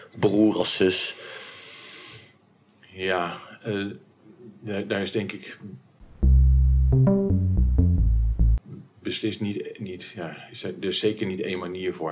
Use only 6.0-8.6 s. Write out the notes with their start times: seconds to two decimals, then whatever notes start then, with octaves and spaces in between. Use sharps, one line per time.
6.23 C2
6.93 C3
7.07 G3
7.30 F#2
7.57 B1
7.78 F2
7.98 A1
8.39 A1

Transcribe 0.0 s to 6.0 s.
broer, als zus? Ja, daar is denk ik